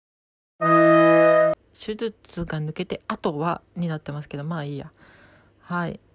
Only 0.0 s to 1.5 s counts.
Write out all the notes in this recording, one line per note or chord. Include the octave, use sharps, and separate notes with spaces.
E3 D#5